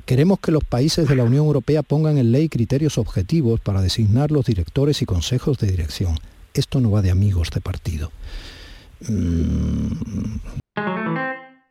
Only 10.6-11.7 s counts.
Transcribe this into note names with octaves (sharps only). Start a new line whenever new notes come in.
G#3
F#3
A3
E3
C4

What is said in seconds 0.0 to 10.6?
Queremos que los países de la Unión Europea pongan en ley criterios objetivos para designar los directores y consejos de dirección esto no va de amigos de partido. Mm,